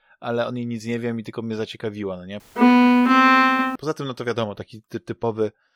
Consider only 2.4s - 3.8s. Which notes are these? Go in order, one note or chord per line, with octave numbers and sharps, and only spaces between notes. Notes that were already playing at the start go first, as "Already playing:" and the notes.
B3
C4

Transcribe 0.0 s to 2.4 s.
ale o niej nic nie wiem i tylko mnie zaciekawiła, no nie?